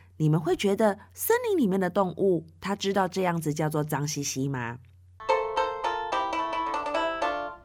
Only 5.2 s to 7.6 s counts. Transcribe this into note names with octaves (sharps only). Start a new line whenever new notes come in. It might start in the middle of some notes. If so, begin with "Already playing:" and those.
Already playing: A3
A#3 A4 C5
A#3 A4 C5
A#3 F4 A4
C4 E4 G4
E4
A3
E4
D3
D4
D4
C3 E4
A3 D4 F4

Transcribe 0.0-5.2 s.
你们会觉得森林里面的动物，它知道这样子叫做脏兮兮吗？